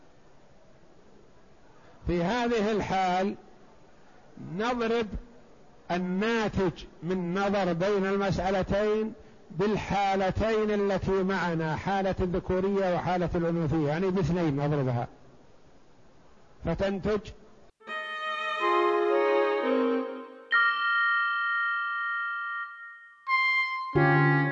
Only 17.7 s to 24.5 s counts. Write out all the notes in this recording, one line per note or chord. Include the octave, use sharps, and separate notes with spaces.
A4 D#5
F4 G#4 C6
D#4 C#5
C4 A#4
D6 F6 A#6 G7
C6
D3 C#4 F4 G4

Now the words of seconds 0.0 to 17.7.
في هذه الحال نضرب الناتج من نظر بين المسألتين بالحالتين التي معنا حالة الذكورية وحالة الأنوثية يعني باثنين نضربها فتنتج